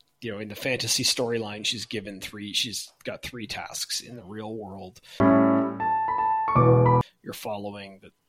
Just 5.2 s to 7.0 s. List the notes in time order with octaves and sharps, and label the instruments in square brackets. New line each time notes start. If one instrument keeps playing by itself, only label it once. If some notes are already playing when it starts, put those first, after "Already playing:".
Already playing: [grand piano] A2 G3 C#4 E4
A5
B5
A5
C#6
E1 E2 B2 D6
B5